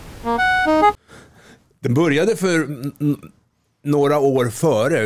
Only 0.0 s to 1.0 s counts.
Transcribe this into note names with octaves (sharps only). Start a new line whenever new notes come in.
A#3
F#5
D#4
G#4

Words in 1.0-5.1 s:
Den började för några år före.